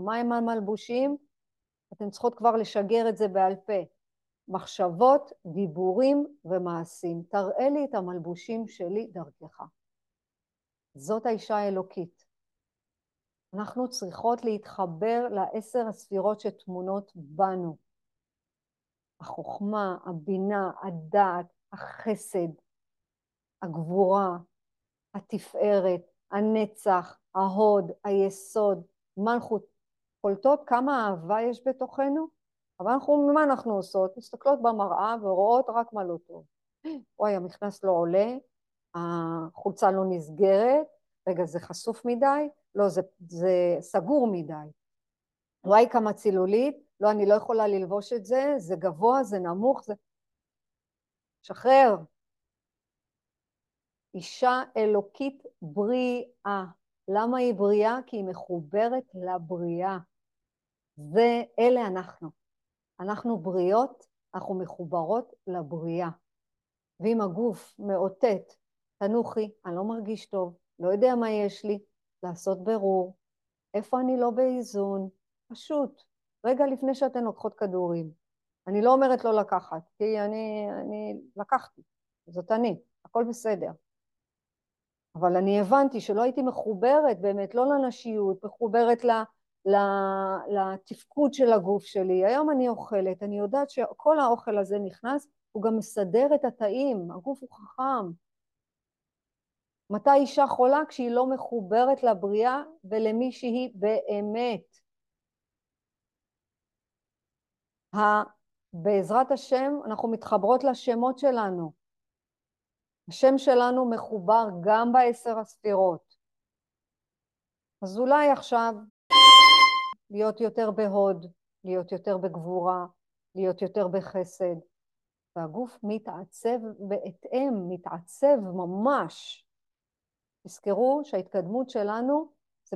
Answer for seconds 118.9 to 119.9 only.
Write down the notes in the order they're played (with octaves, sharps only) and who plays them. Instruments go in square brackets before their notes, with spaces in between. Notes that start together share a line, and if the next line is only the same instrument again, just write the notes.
[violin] C6